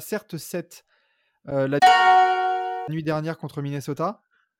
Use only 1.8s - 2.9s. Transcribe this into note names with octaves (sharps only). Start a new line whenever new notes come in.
F#4 A#4